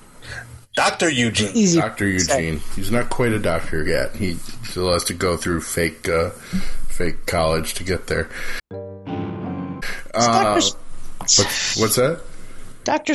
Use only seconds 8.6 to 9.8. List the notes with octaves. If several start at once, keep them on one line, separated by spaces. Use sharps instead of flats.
G2 G3 A#4 D5
F2 G#2 C#3 E3 F#3 C#4 D4 G5
F#2 F3 A#3 C4 C#4 A#4 F#5